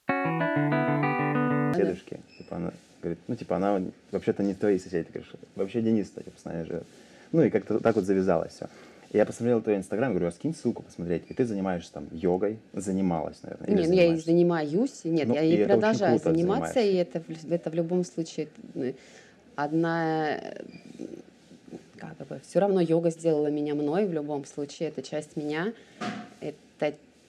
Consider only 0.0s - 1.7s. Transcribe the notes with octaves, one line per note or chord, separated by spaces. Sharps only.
C#4 F#4
E3
D4 E4
D3
B3 E4
D3
B3 G4
D3
B3
D3